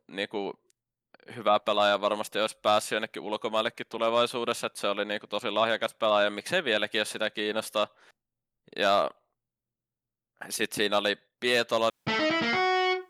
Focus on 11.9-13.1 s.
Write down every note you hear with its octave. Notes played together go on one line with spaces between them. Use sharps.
A3
D#4
E4
A#3
F#4